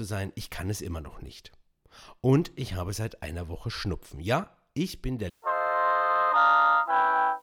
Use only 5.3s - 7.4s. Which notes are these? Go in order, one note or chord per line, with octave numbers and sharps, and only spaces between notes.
F4 A4 C5 D#5
G#3 D4 F5 A#5 D#6
C#4 E4 B4 G5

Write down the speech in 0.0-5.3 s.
sein, ich kann es immer noch nicht. Und ich habe seit einer Woche Schnupfen. Ja, ich bin der